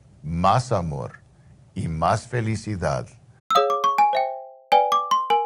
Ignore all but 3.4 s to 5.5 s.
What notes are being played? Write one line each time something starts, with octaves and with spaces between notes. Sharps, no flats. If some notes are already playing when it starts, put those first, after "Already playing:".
E6
G#4 C#5 F5 D#6
D6
C#6
G#5
C5 E5 G5
B4 D5 G5 G#5
D6
C6
A#4 G#5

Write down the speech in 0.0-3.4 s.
más amor y más felicidad